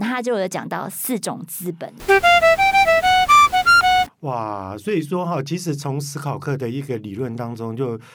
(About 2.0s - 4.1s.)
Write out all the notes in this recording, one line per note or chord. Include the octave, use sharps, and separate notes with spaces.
G4
F5
E5
G5
G5
E5
F#5
D6
F#5
F6
F#5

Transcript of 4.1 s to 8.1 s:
哇，所以说哈，其实从思考课的一个理论当中，就